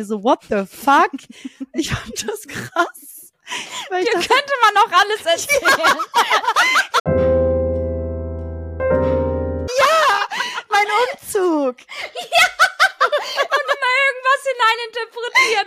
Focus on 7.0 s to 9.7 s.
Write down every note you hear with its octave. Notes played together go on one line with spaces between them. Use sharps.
E2 E3 G3 C4 C5 E5
C5
E2 D3 G3 C4 A#4 D5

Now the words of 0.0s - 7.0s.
so, what the fuck? Ich fand das krass. Weil Hier dachte, könnte man noch alles erzählen.